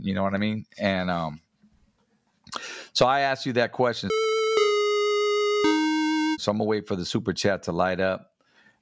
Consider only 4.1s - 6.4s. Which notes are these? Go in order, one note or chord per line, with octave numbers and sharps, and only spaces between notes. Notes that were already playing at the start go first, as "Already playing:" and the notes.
Already playing: A4
G#4
D#4